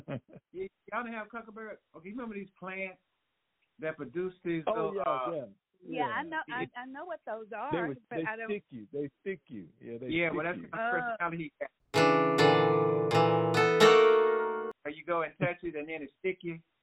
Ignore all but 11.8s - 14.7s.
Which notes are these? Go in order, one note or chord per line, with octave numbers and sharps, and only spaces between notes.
C#3 E3 D4
A#2 D3 E3 D4 D5
A#2 E3
B3 A4
A3 A#3 D#4 F#4 A4 A#4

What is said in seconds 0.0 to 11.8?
y- y'all didn't have cuckleberry. Okay, you remember these plants that produce these? oh little, yeah, uh, yeah. yeah, I know. I, I know what those are, They, was, but they I don't. stick you. They stick you. Yeah. They Yeah, stick well, that's you. the kind of Uh, personality he got.